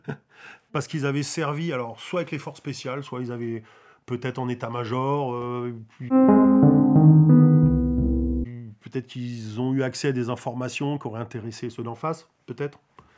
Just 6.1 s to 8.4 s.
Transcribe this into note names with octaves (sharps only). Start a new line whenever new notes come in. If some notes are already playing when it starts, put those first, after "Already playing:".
Already playing: C4
G#3
D3
D#3
B3
C2
C2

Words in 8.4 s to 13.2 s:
peut-être qu'ils ont eu accès à des informations qui auraient intéressé ceux d'en face, peut-être.